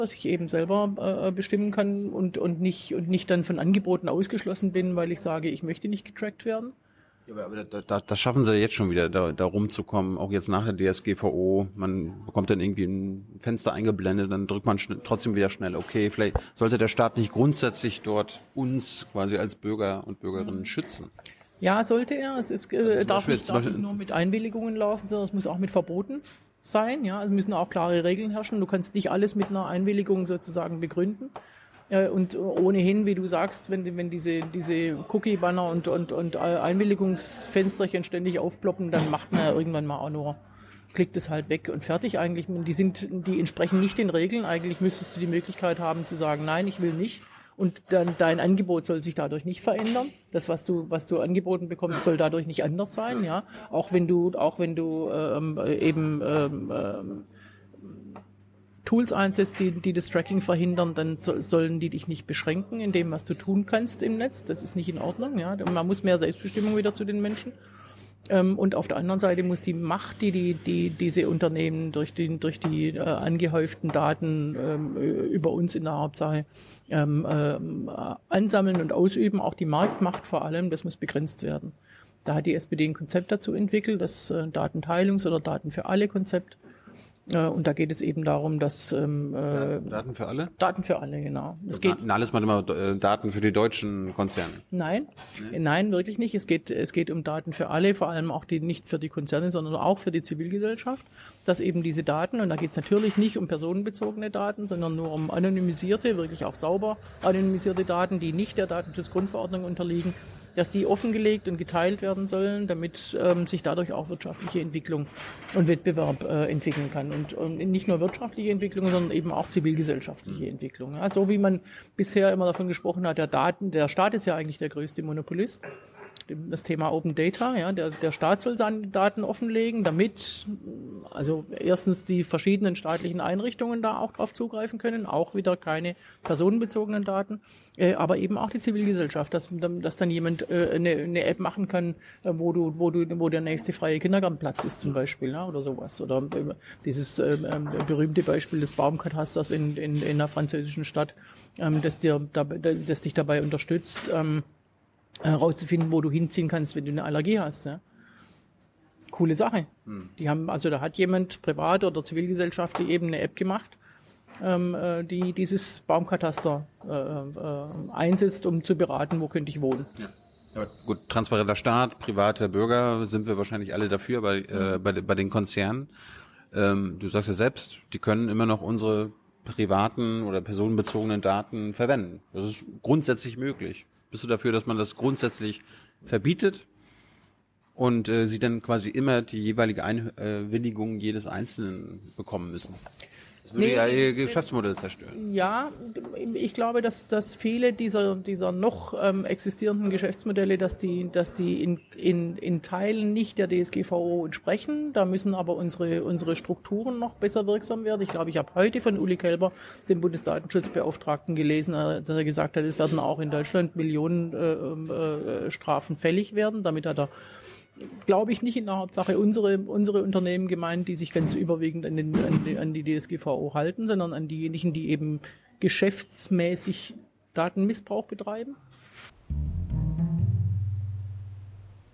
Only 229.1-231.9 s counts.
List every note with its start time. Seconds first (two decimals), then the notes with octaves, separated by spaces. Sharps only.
229.30 D2
229.46 F1
229.70 A#1 D#3
229.98 E3 F3
230.18 G2 A#2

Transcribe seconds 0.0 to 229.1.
dass ich eben selber äh, bestimmen kann und, und, nicht, und nicht dann von Angeboten ausgeschlossen bin, weil ich sage, ich möchte nicht getrackt werden. Ja, aber da, da, das schaffen sie jetzt schon wieder, da, da rumzukommen, auch jetzt nach der DSGVO. Man bekommt dann irgendwie ein Fenster eingeblendet, dann drückt man trotzdem wieder schnell, okay, vielleicht sollte der Staat nicht grundsätzlich dort uns quasi als Bürger und Bürgerinnen schützen. Ja, sollte er. Es ist, äh, zum darf, Beispiel- nicht, darf nicht nur mit Einwilligungen laufen, sondern es muss auch mit Verboten sein. Ja, es müssen auch klare Regeln herrschen. Du kannst nicht alles mit einer Einwilligung sozusagen begründen. Äh, Und ohnehin, wie du sagst, wenn, wenn diese, diese Cookie-Banner und, und, und Einwilligungsfensterchen ständig aufploppen, dann macht man ja irgendwann mal auch nur, klickt es halt weg und fertig eigentlich. Die sind, die entsprechen nicht den Regeln. Eigentlich müsstest du die Möglichkeit haben zu sagen, nein, ich will nicht. Und dann dein Angebot soll sich dadurch nicht verändern. Das, was du, was du angeboten bekommst, soll dadurch nicht anders sein, ja. Auch wenn du, auch wenn du ähm, eben ähm, ähm, Tools einsetzt, die, die das Tracking verhindern, dann so, sollen die dich nicht beschränken in dem, was du tun kannst im Netz. Das ist nicht in Ordnung. Ja. Man muss mehr Selbstbestimmung wieder zu den Menschen. Ähm, und auf der anderen Seite muss die Macht, die, die, die diese Unternehmen durch die, durch die äh, angehäuften Daten ähm, über uns in der Hauptsache ähm, ähm, äh, ansammeln und ausüben, auch die Marktmacht vor allem, das muss begrenzt werden. Da hat die SPD ein Konzept dazu entwickelt, das äh, Datenteilungs- oder Daten für alle Konzept. Äh, und da geht es eben darum, dass ähm, äh, Daten für alle? Daten für alle, genau. Es geht Na, alles mal immer äh, Daten für die deutschen Konzerne. Nein, nein, wirklich nicht. Es geht, es geht um Daten für alle, vor allem auch die nicht für die Konzerne, sondern auch für die Zivilgesellschaft, dass eben diese Daten, und da geht es natürlich nicht um personenbezogene Daten, sondern nur um anonymisierte, wirklich auch sauber anonymisierte Daten, die nicht der Datenschutzgrundverordnung unterliegen, dass die offengelegt und geteilt werden sollen, damit ähm, sich dadurch auch wirtschaftliche Entwicklung und Wettbewerb äh, entwickeln kann. Und, und nicht nur wirtschaftliche Entwicklung, sondern eben auch zivilgesellschaftliche Entwicklung. Ja, so wie man bisher immer davon gesprochen hat, der Daten, der Staat ist ja eigentlich der größte Monopolist. Das Thema Open Data, ja, der, der Staat soll seine Daten offenlegen, damit also erstens die verschiedenen staatlichen Einrichtungen da auch drauf zugreifen können, auch wieder keine personenbezogenen Daten, äh, aber eben auch die Zivilgesellschaft, dass, dass dann jemand äh, eine, eine App machen kann, äh, wo du, wo du, wo der nächste freie Kindergartenplatz ist zum Beispiel, ja, oder sowas. Oder äh, dieses äh, äh, berühmte Beispiel des Baumkatasters in, in, in einer französischen Stadt, ähm, das dir, da, das dich dabei unterstützt, ähm, herauszufinden, wo du hinziehen kannst, wenn du eine Allergie hast. Ja? Coole Sache. Die haben, also da hat jemand, privat oder Zivilgesellschaft, die eben eine App gemacht, ähm, äh, die dieses Baumkataster äh, äh, einsetzt, um zu beraten, wo könnte ich wohnen. Aber gut, transparenter Staat, private Bürger sind wir wahrscheinlich alle dafür bei, äh, bei, de- bei den Konzernen. Ähm, du sagst ja selbst, die können immer noch unsere privaten oder personenbezogenen Daten verwenden. Das ist grundsätzlich möglich. Bist du dafür, dass man das grundsätzlich verbietet und äh, sie dann quasi immer die jeweilige Einwilligung jedes Einzelnen bekommen müssen? Das würde Nee, ja ihr Geschäftsmodell zerstören. Ja, ich glaube, dass, dass viele dieser, dieser noch ähm, existierenden Geschäftsmodelle, dass die, dass die in, in, in Teilen nicht der DSGVO entsprechen. Da müssen aber unsere, unsere Strukturen noch besser wirksam werden. Ich glaube, ich habe heute von Uli Kelber, dem Bundesdatenschutzbeauftragten, gelesen, äh, dass er gesagt hat, es werden auch in Deutschland Millionen äh, äh, Strafen fällig werden. Damit hat er glaube ich, nicht in der Hauptsache unsere, unsere Unternehmen gemeint, die sich ganz überwiegend an, den, an, die, an die DSGVO halten, sondern an diejenigen, die eben geschäftsmäßig Datenmissbrauch betreiben.